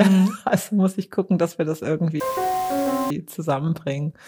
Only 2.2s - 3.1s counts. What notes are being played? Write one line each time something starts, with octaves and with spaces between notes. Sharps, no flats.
C5
F#4
C#4
C4